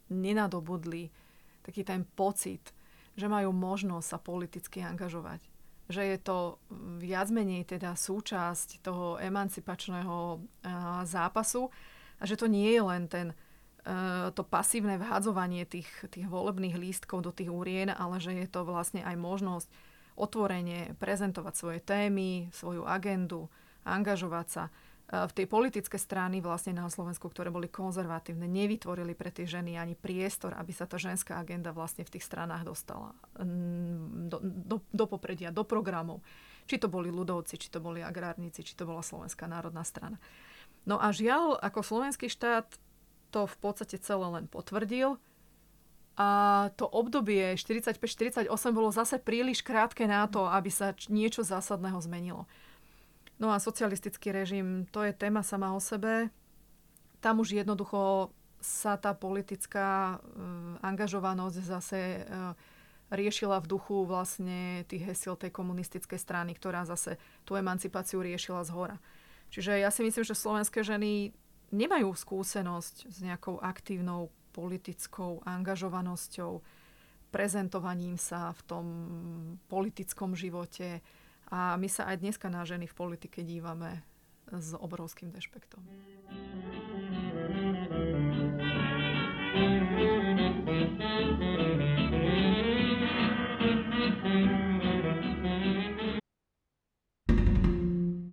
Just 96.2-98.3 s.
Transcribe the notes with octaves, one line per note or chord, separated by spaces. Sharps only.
A3
G3
F#3
D3
F3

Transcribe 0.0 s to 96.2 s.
nenadobudli taký ten pocit, že majú možnosť sa politicky angažovať. Že je to viac menej teda súčasť toho emancipačného zápasu a že to nie je len ten, to pasívne vhádzovanie tých, tých volebných lístkov do tých urien, ale že je to vlastne aj možnosť otvorene prezentovať svoje témy, svoju agendu, angažovať sa v tej politické strany vlastne na Slovensku, ktoré boli konzervatívne, nevytvorili pre tie ženy ani priestor, aby sa tá ženská agenda vlastne v tých stranách dostala mm, do, do, do popredia, do programov. Či to boli ľudovci, či to boli agrárnici, či to bola Slovenská národná strana. No a žiaľ, ako slovenský štát to v podstate celé len potvrdil. A to obdobie 45-48 bolo zase príliš krátke na to, aby sa niečo zásadného zmenilo. No a socialistický režim, to je téma sama o sebe. Tam už jednoducho sa tá politická uh, angažovanosť zase uh, riešila v duchu vlastne tých hesiel tej komunistickej strany, ktorá zase tú emancipáciu riešila z hora. Čiže ja si myslím, že slovenské ženy nemajú skúsenosť s nejakou aktívnou politickou angažovanosťou, prezentovaním sa v tom politickom živote, a my sa aj dneska na ženy v politike dívame s obrovským dešpektom. Thank you.